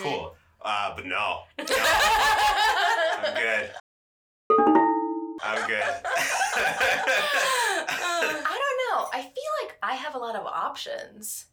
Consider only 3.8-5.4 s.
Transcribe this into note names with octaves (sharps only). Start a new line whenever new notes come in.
A4
D4
D#4
E4